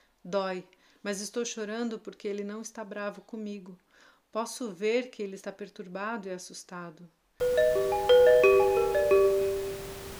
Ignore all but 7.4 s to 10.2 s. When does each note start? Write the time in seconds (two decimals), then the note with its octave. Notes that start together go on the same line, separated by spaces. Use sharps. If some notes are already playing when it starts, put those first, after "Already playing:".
7.41 B4
7.57 D#5
7.75 G4
7.92 G#5
8.09 B4
8.27 D#5
8.44 G4
8.60 G#5
8.77 A#4
8.95 D5
9.11 G4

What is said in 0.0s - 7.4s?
Dói, mas estou chorando porque ele não está bravo comigo. Posso ver que ele está perturbado e assustado.